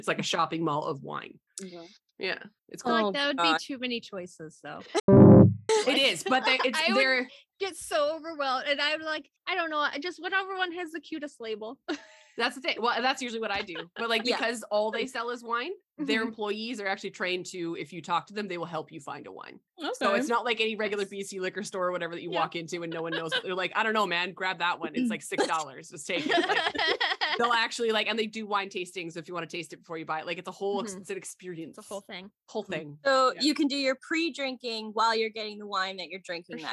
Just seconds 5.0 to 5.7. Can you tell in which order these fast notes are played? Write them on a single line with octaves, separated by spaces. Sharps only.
G3 C3 G#2 F3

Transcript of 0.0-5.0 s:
It's like a shopping mall of wine. Yeah. Yeah, it's cool. Oh, like that would God. be too many choices though.